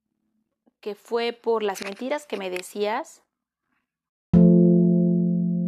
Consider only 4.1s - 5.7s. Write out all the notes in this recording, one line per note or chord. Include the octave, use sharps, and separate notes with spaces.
F3 A3